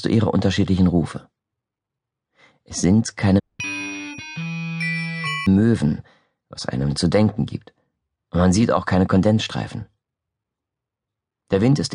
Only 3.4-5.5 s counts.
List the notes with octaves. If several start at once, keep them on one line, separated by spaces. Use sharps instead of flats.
D4 B5 D#7
D#4
E3
B6 D7
C#6 D7 F#7